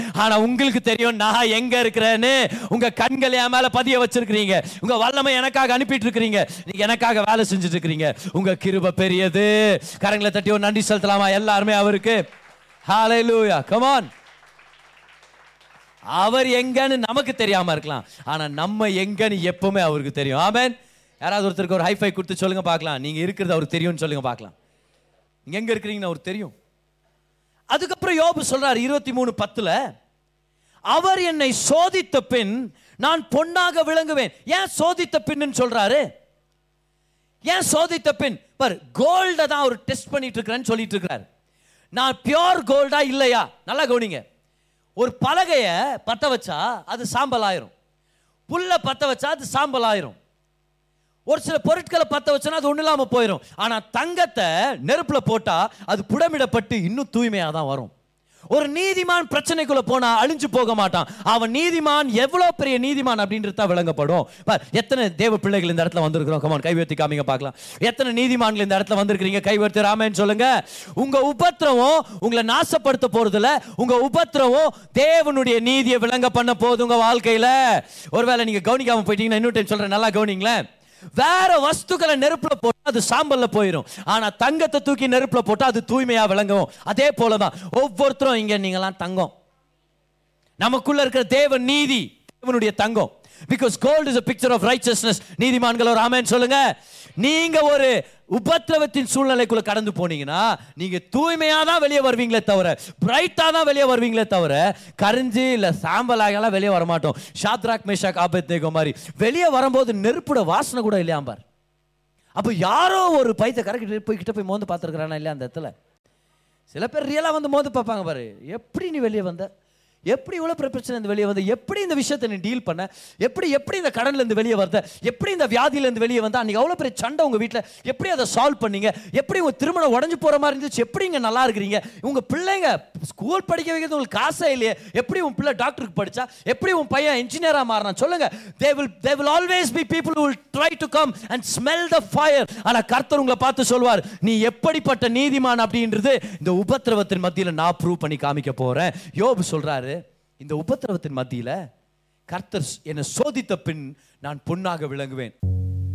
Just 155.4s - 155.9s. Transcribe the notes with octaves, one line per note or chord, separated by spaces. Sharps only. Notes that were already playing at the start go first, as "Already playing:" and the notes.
F#2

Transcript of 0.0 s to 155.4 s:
ஆனால் உங்களுக்கு தெரியும் நான் எங்க இருக்கிறேன்னு உங்க கண்கள் என் மேல பதிய வச்சிருக்கிறீங்க. உங்க வல்லமை எனக்காக அனுப்பிட்டு இருக்கிறீங்க நீங்க எனக்காக வேலை செஞ்சுட்டு இருக்கிறீங்க உங்க கிருப பெரியது. கரங்களை தட்டி ஒரு நன்றி செலுத்தலாமா எல்லாருமே அவருக்கு? ஹாலை லூயா கமான் அவர் எங்கன்னு நமக்கு தெரியாம இருக்கலாம். ஆனா நம்ம எங்கன்னு எப்பவுமே அவருக்கு தெரியும். ஆமேன் யாராவது ஒருத்தருக்கு ஒரு ஹைஃபை கொடுத்து சொல்லுங்க பார்க்கலாம். நீங்க இருக்கிறது அவருக்கு தெரியும்னு சொல்லுங்க பார்க்கலாம். எங்க இருக்கிறீங்கன்னு அவருக்கு தெரியும். அதுக்கப்புறம் யோபு சொல்றாரு இருபத்தி மூணு பத்துல அவர் என்னை சோதித்த பின் நான் பொன்னாக விளங்குவேன். ஏன் சோதித்த பின்னு சொல்றாரு? ஏன் சோதித்த பின்? பார் கோல்டை தான் அவர் டெஸ்ட் பண்ணிட்டு இருக்கிறேன்னு சொல்லிட்டு இருக்கிறார் நான் பியோர் கோல்டா இல்லையா? நல்லா கவனிங்க. ஒரு பலகைய பத்த வச்சா அது சாம்பல் ஆயிரும். புல்ல பத்த வச்சா அது சாம்பல் ஆயிரும். ஒரு சில பொருட்களை பத்த வச்சோன்னா அது ஒன்றும் இல்லாமல் போயிடும் ஆனால் தங்கத்தை நெருப்பில் போட்டால் அது புடமிடப்பட்டு இன்னும் தூய்மையாக தான் வரும். ஒரு நீதிமான் பிரச்சனைக்குள்ள போனா அழிஞ்சு போக மாட்டான். அவன் நீதிமான் எவ்வளவு பெரிய நீதிமான் அப்படின்றது தான் விளங்கப்படும் எத்தனை தேவ பிள்ளைகள் இந்த இடத்துல வந்திருக்கிறோம்? கமான் கை காமிங்க பார்க்கலாம். எத்தனை நீதிமான்கள் இந்த இடத்துல வந்திருக்கிறீங்க? கைவேர்த்தி ராமன் ராமேன்னு சொல்லுங்க. உங்க உபத்திரவம் உங்களை நாசப்படுத்த போறதுல உங்க உபத்திரவம் தேவனுடைய நீதியை விளங்க பண்ண போகுது உங்க வாழ்க்கையில. ஒருவேளை நீங்க கவனிக்காம போயிட்டீங்கன்னா இன்னொரு டைம் சொல்றேன். நல்லா கவனிங்களேன். வேற வஸ்துக்களை நெருப்புல போட்டா அது சாம்பல்ல போயிடும் ஆனா தங்கத்தை தூக்கி நெருப்புல போட்டா அது தூய்மையா விளங்கும். அதே போலதான் ஒவ்வொருத்தரும் இங்க நீங்களாம் தங்கம். நமக்குள்ள இருக்கிற தேவ நீதி தேவனுடைய தங்கம். Because gold is a picture of righteousness. நீதிமான்கள் ஒரு ஆமேன்னு சொல்லுங்க. நீங்க ஒரு உபத்திரவத்தின் சூழ்நிலைக்குள்ள கடந்து போனீங்கன்னா நீங்க தூய்மையா தான் வெளியே வருவீங்களே தவிர பிரைட்டா தான் வெளியே வருவீங்களே தவிர கரிஞ்சு இல்ல சாம்பலாகலாம் வெளியே வர மாட்டோம் ஷாத்ராக் மேஷாக் ஆபத்தேகோ மாதிரி வெளியே வரும்போது நெருப்புட வாசனை கூட இல்லையாம்பார் அப்போ யாரோ ஒரு பைத்த கரைக்கிட்டு போய் கிட்ட போய் மோந்து பார்த்துருக்குறானா இல்லையா அந்த இடத்துல? சில பேர் ரியலாக வந்து மோந்து பார்ப்பாங்க பாரு. எப்படி நீ வெளியே வந்த? எப்படி இவ்வளோ பிரச்சனை இருந்து வெளியே வந்த? எப்படி இந்த விஷயத்தை நீ டீல் பண்ண? எப்படி எப்படி இந்த கடன்லேருந்து வெளியே வந்த எப்படி இந்த வியாதியிலேருந்து வெளியே வந்த? அன்னைக்கு அவ்வளோ பெரிய சண்டை உங்கள் வீட்டில் எப்படி அதை சால்வ் பண்ணீங்க? எப்படி உங்கள் திருமணம் உடஞ்சு போகிற மாதிரி இருந்துச்சு? எப்படி இங்கே நல்லா இருக்கிறீங்க? உங்கள் பிள்ளைங்க ஸ்கூல் படிக்க வைக்கிறது உங்களுக்கு காசே இல்லையே. எப்படி உன் பிள்ளை டாக்டருக்கு படிச்சா? எப்படி உன் பையன் இன்ஜினியராக மாறினா சொல்லுங்க. They will they will always be people will try to come and smell the fire ஆனால் கர்த்தர் உங்களை பார்த்து சொல்வார் நீ எப்படிப்பட்ட நீதிமான் அப்படின்றது இந்த உபத்திரவத்தின் மத்தியில் நான் ப்ரூவ் பண்ணி காமிக்க போகிறேன் யோபு சொல்கிறாரு இந்த உபத்திரவத்தின் மத்தியில் கர்த்தர் என்னை சோதித்த பின் நான் பொண்ணாக விளங்குவேன்.